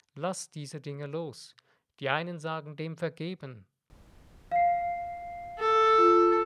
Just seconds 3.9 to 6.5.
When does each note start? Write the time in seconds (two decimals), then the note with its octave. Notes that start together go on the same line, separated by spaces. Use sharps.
4.52 F5 C7
5.59 A4
5.98 F4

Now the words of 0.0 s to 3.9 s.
lass diese Dinge los. Die einen sagen dem vergeben.